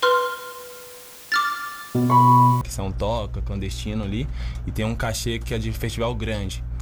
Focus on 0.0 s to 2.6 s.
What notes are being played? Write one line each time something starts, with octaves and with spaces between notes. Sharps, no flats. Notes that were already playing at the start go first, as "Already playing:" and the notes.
B4 C6 F6
D6 F6 A6
B2
B5 C#6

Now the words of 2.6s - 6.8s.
Que são toca, clandestino ali. E tem um cachê que é de festival grande,